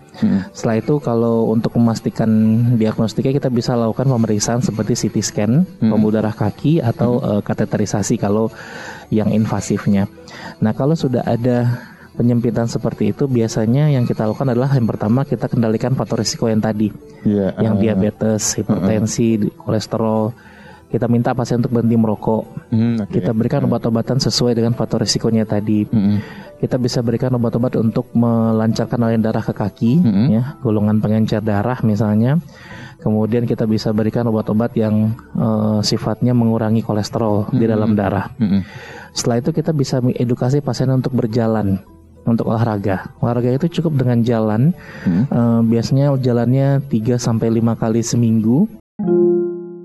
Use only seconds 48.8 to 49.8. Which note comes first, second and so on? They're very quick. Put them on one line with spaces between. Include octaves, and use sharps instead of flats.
G#3 F3 F4